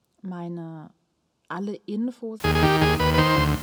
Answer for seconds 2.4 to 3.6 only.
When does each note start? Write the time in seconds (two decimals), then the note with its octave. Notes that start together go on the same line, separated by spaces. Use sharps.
2.44 D#2 G#4
2.55 G#4
2.63 D#3 G4
2.81 D#2 G#4
3.00 D#2 B4
3.14 B4
3.18 D#3 C5
3.37 D2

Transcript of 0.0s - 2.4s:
meine alle Infos.